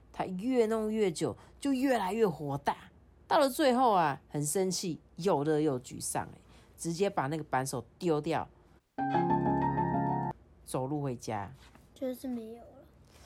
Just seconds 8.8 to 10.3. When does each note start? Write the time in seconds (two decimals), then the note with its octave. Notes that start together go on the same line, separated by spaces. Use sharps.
8.98 C#3 G5
9.14 F3 G#5
9.30 C#2 A5
9.46 C#2 G#5
9.61 C#3 A#5
9.77 F3 A5
9.93 C#2 F5
10.10 F#5